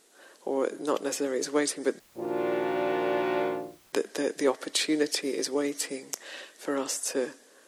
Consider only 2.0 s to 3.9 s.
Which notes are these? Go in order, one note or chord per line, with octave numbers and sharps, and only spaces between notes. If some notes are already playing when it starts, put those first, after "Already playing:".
A#2 D#3 F3 D4 F4 F#4